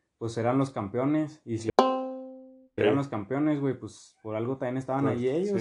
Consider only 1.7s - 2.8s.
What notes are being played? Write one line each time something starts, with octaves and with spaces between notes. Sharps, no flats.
C4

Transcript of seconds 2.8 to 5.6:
eran los campeones, güey, pues por algo también estaban Pues, ahí ellos.